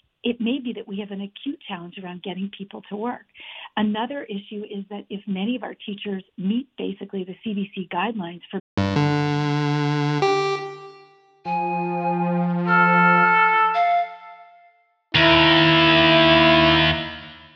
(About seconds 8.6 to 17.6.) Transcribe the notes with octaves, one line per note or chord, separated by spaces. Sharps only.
G2
D3
G4
F3 G#5
A4 F6
F5
D#2 E4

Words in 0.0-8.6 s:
it may be that we have an acute challenge around getting people to work. Another issue is that if many of our teachers meet basically the CDC guidelines for